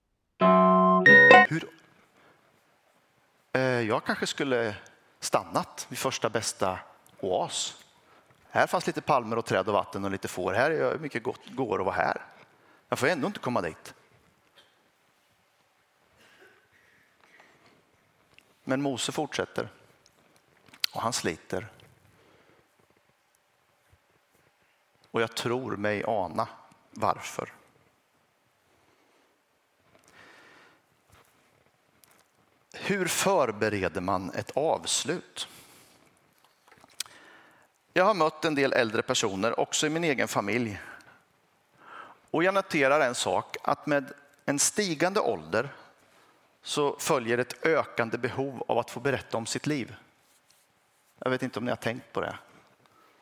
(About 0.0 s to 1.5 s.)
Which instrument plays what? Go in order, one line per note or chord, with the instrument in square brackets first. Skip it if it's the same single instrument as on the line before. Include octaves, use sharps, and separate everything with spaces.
[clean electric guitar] F#3 E5 [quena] C6
[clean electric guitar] C#3 G#3 [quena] B4 [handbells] A#6
[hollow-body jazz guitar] C5 F#5